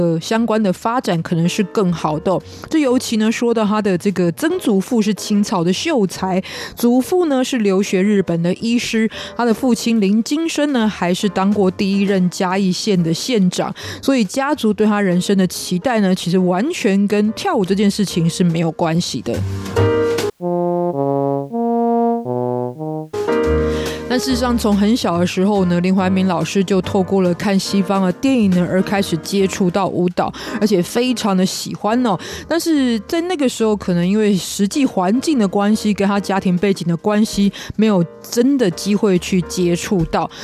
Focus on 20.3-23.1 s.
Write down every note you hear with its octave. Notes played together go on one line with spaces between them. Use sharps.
F3
C#3
A#3
B2
D#3